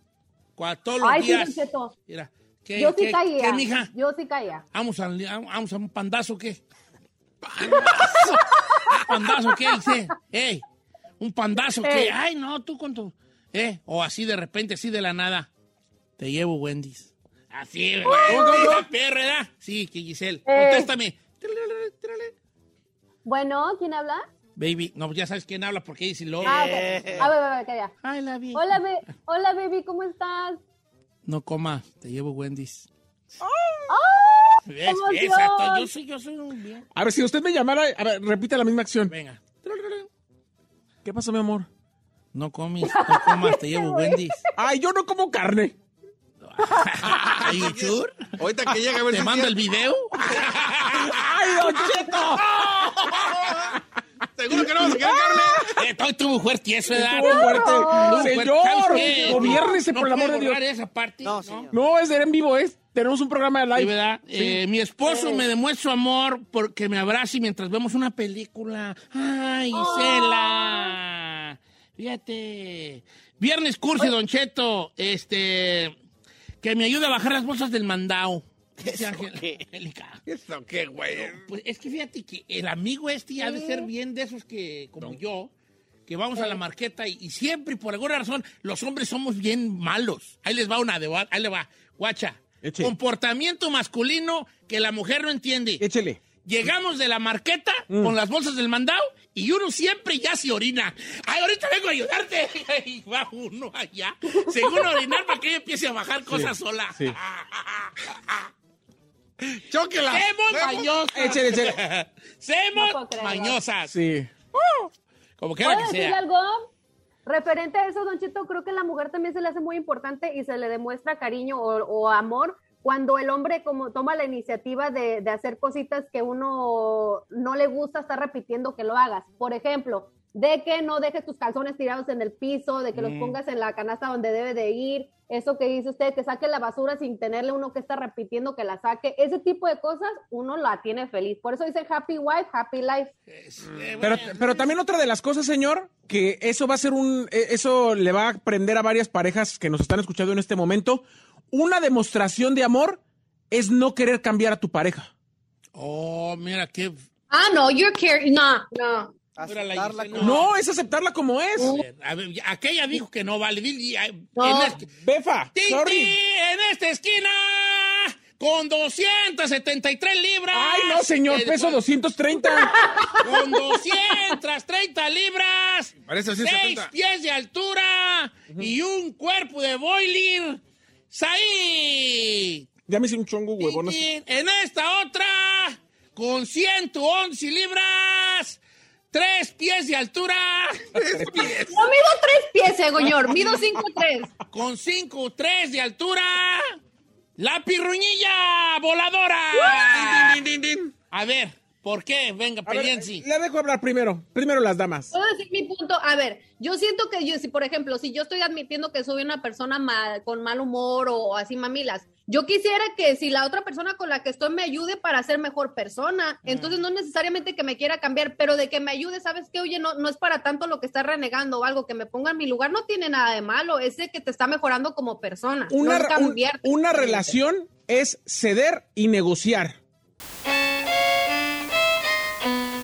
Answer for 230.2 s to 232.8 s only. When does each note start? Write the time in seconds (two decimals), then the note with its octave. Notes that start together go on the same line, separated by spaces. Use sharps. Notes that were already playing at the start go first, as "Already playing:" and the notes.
230.44 C#4 A5
230.85 C#5 F5
231.29 D4
231.70 E5 C6
232.02 D#5 C6
232.40 B3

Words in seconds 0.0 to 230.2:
Cua- todos los Ay, sí. Don Cheto. Mira, ¿qué, Yo sí qué- caía. qué, mija? Yo sí caía. Vamos a, vamos a un pandazo, ¿qué? ¿Un pandazo qué? Dice, ey, un pandazo qué? Ay, no, tú con tu... Eh, o así de repente, así de la nada. Te llevo Wendy's. Así. Esa perra. Sí, que Giselle. Contéstame. Bueno, ¿quién habla? Baby, no, ya sabes quién habla porque dice lo. Ah, ok. A ver, a ver, calla. Ay, la vi. Hola, be- hola, baby, ¿cómo estás? No coma, te llevo Wendy's. ¡Ay! ¿Ves? Exacto, yo soy, yo soy un bien. A ver, si usted me llamara, a ver, repite la misma acción. Venga. ¿Qué pasó, mi amor? No comes, no comas, te llevo Wendy's. Ay, yo no como carne. You sure? Ahorita que llega a ver ¿Te si mando es el video? ¡Ay, Don Cheto! ¿Seguro que no vas a querer carne? Eh, Estoy muy fuerte eso, ¿verdad? Estuvo fuerte. Señor, No por el amor de Dios. esa parte. No, señor. No, es de en vivo, ¿eh? Tenemos un programa de Sí, live. ¿verdad? Eh, mi esposo me demuestra su amor porque me abraza y mientras vemos una película. ¡Ay, Gisela! Fíjate. Viernes cursi, Don Cheto. Este. Que me ayude a bajar las bolsas del mandao. Ángel- Angélica. ¿Eso qué, güey? Pues es que fíjate que el amigo este ha de ser bien de esos que, como yo, que vamos a la marqueta y, y siempre, por alguna razón, los hombres somos bien malos. Ahí les va una de ahí le va, guacha. Comportamiento masculino que la mujer no entiende. Échele. Llegamos de la marqueta con las bolsas del mandado y uno siempre ya se orina. Ay, ahorita vengo a ayudarte. Y va uno allá, según orinar para que ella empiece a bajar cosas sola. sí. ¡Chóquela! ¡Semos mañosas! Échele, échele. ¡Semos No mañosas! Sí. Como quiera ¿Puedo que sea. algo? Referente a eso, Don Chito, creo que la mujer también se le hace muy importante y se le demuestra cariño o, o amor cuando el hombre como toma la iniciativa de, de hacer cositas que uno no le gusta estar repitiendo que lo hagas. Por ejemplo, de que no dejes tus calzones tirados en el piso, de que los pongas en la canasta donde debe de ir, eso que dice usted, que saque la basura sin tenerle uno que está repitiendo que la saque, ese tipo de cosas uno la tiene feliz. Por eso dice happy wife, happy life. Eh, Pero, pero también otra de las cosas, señor, que eso va a ser un, eh, eso le va a aprender a varias parejas que nos están escuchando en este momento. Una demostración de amor es no querer cambiar a tu pareja. Oh, mira qué. Ah, no, you're caring. No, no. Aceptarla No, es aceptarla como es. A ver, aquella dijo que no vale. No. en este- Befa, ¡Tin, sorry. tin! en esta esquina, con 273 libras. Ay, no, señor, Eh, peso con- 230. Con 230 libras, Parece 6 270. pies de altura y un cuerpo de boiler. ¡Saí! Ya me hice un chongo huevonas. En esta otra, con 111 libras, 3 pies de altura, No mido tres pies, eh, señor. Mido cinco tres. con 5 3 de altura, la pirruñilla voladora. Din, din, din, din. A ver, ¿por qué? Venga, Peliensi. le dejo hablar primero. Primero las damas. Puedo decir mi punto. A ver, yo siento que yo, si por ejemplo, si yo estoy admitiendo que soy una persona mal, con mal humor o así mamilas, yo quisiera que si la otra persona con la que estoy me ayude para ser mejor persona. Entonces no necesariamente que me quiera cambiar, pero de que me ayude, ¿sabes qué? Oye, no, no es para tanto lo que está renegando o algo, que me ponga en mi lugar no tiene nada de malo, es de que te está mejorando como persona. Una, no es un- cambiarte. una relación es ceder y negociar.